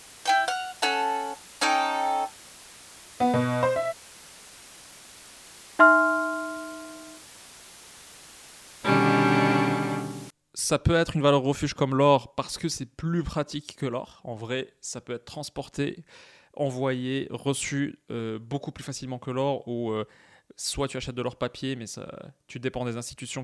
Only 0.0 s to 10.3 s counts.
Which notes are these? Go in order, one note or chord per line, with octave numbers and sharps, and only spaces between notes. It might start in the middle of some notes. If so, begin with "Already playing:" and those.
E4 G5 G6
F#5 F6
C#4 A4 F#5 A5
C#4 D#4 A4 G5
B3
B2
C5
E5
D#4 E5 C6 F6
B2 D3 D#3 G3 C#4 D4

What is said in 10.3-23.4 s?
ça peut être une valeur refuge comme l'or parce que c'est plus pratique que l'or. En vrai, ça peut être transporté, envoyé, reçu euh, beaucoup plus facilement que l'or ou euh, soit tu achètes de l'or papier, mais tu dépends des institutions